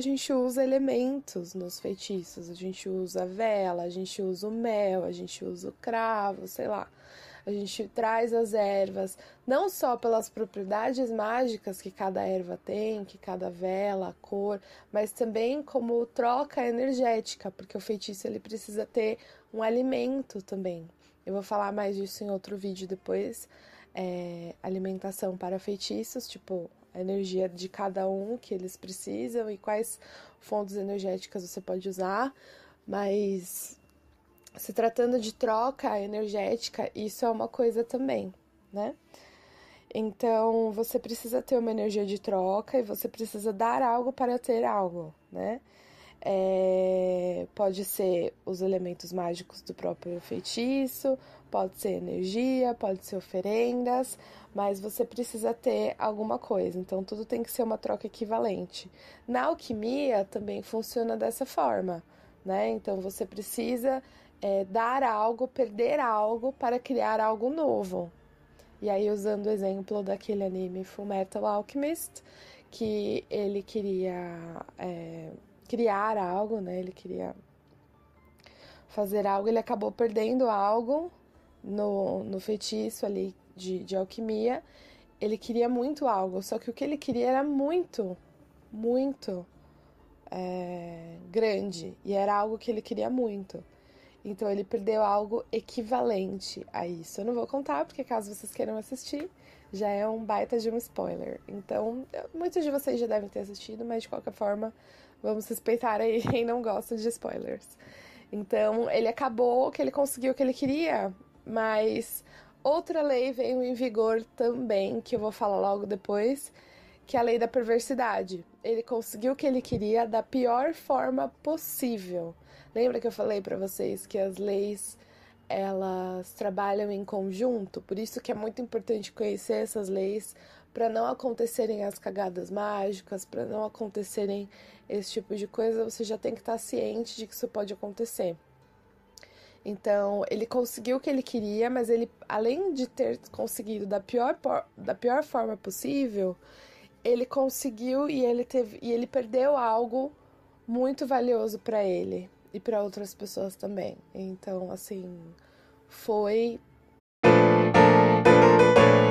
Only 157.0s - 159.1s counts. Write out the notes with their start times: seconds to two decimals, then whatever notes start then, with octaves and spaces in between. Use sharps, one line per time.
157.23 A#2 F3 A3 D4 B4
157.74 A#2 F3 A3 D4 A#4
158.25 A#2 F3 A3 D4 B4
158.42 A#4 C5
158.59 B4
158.76 A#2 F3 A3 D4 B4 C#5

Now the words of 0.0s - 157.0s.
gente usa elementos nos feitiços. A gente usa vela, a gente usa o mel, a gente usa o cravo, sei lá a gente traz as ervas, não só pelas propriedades mágicas que cada erva tem, que cada vela, a cor, mas também como troca energética, porque o feitiço ele precisa ter um alimento também. Eu vou falar mais disso em outro vídeo depois. É, alimentação para feitiços, tipo a energia de cada um que eles precisam e quais fontes energéticas você pode usar, mas se tratando de troca energética, isso é uma coisa também, né? Então, você precisa ter uma energia de troca e você precisa dar algo para ter algo, né? É, pode ser os elementos mágicos do próprio feitiço, pode ser energia, pode ser oferendas, mas você precisa ter alguma coisa. Então, tudo tem que ser uma troca equivalente. Na alquimia também funciona dessa forma, né? Então, você precisa é, dar algo, perder algo para criar algo novo. E aí, usando o exemplo daquele anime Full Metal Alchemist, que ele queria é, criar algo, né? Ele queria fazer algo, ele acabou perdendo algo no, no feitiço ali de, de alquimia. Ele queria muito algo, só que o que ele queria era muito, muito é, grande. E era algo que ele queria muito. Então ele perdeu algo equivalente a isso. Eu não vou contar, porque caso vocês queiram assistir, já é um baita de um spoiler. Então, muitos de vocês já devem ter assistido, mas de qualquer forma, vamos respeitar aí quem não gosta de spoilers. Então, ele acabou que ele conseguiu o que ele queria, mas outra lei veio em vigor também, que eu vou falar logo depois, que é a lei da perversidade. Ele conseguiu o que ele queria da pior forma possível. Lembra que eu falei para vocês que as leis elas trabalham em conjunto, por isso que é muito importante conhecer essas leis para não acontecerem as cagadas mágicas, para não acontecerem esse tipo de coisa, você já tem que estar ciente de que isso pode acontecer. Então, ele conseguiu o que ele queria, mas ele, além de ter conseguido da pior, da pior forma possível, ele conseguiu e ele teve e ele perdeu algo muito valioso para ele e para outras pessoas também. Então, assim, foi